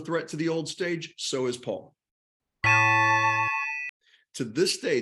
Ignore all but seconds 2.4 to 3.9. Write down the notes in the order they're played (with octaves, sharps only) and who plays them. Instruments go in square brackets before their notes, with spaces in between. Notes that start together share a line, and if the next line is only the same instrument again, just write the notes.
[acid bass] A2 [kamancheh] A5 [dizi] C#6 [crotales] B6 D#7 E7